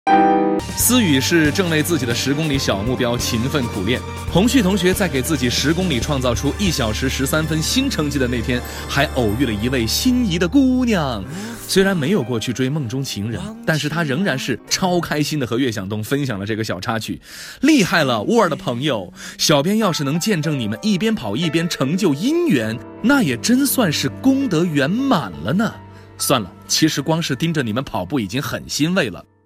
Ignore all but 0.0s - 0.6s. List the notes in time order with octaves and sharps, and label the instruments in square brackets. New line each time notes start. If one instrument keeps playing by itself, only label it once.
[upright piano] E3 G3 B3 D#4 G5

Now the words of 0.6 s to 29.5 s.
思雨是正为自己的十公里小目标勤奋苦练。洪旭同学在给自己十公里创造出一小时十三分新成绩的那天，还偶遇了一位心仪的姑娘。虽然没有过去追梦中情人，但是他仍然是超开心的和岳向东分享了这个小插曲。厉害了，沃尔的朋友，小编要是能见证你们一边跑一边成就姻缘，那也真算是功德圆满了呢。算了，其实光是盯着你们跑步已经很欣慰了。